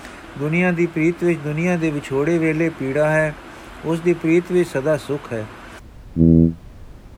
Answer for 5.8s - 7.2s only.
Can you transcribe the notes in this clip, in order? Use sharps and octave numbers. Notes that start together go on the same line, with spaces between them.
E2